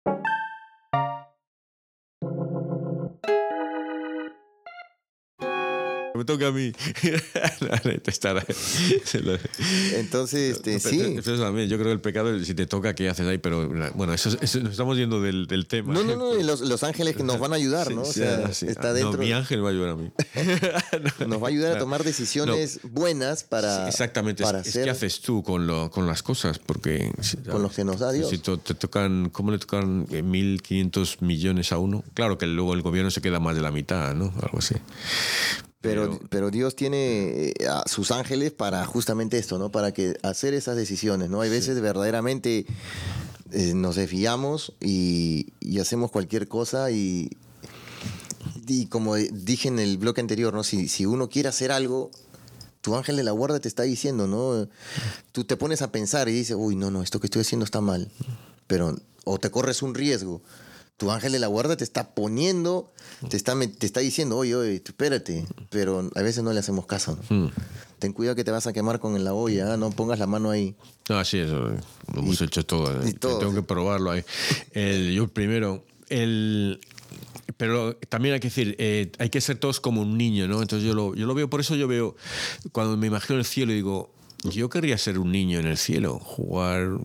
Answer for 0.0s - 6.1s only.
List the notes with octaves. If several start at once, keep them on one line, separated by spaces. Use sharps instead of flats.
D#3 F#3 G3 A3 C#4
A5 G6
C#3 D5 F5 A#5
C#3 E3 F3
G#4 E5
D#4 B4
F5
C4 F#4 G#5